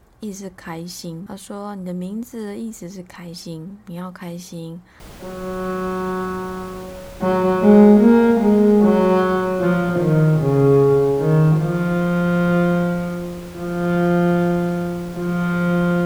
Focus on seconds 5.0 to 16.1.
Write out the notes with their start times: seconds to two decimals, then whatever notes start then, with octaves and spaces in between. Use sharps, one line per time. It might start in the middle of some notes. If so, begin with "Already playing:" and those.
5.24 F#3
7.22 F#3
7.62 G#3
8.01 A#3
8.41 G#3
8.82 F#3
9.61 F3
10.00 D#3
10.40 C#3
11.19 D#3
11.59 F3
13.59 F3
15.17 F3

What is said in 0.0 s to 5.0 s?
意思是开心。他说你的名字的意思是开心，你要开心，